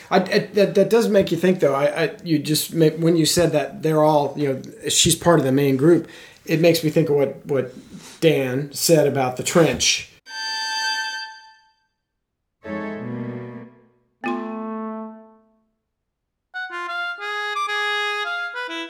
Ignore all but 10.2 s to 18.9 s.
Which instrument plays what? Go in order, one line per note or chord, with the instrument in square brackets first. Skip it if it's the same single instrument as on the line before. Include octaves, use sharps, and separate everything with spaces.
[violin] A5 G6
[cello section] F2 G#3 D#4 A4 C#5 E5
B2 G3 A3 A#3
[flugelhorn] A3 [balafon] B3 F4 C6
[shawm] F#5
F4
F5
G#4
D6
G#4
F5
B4
E4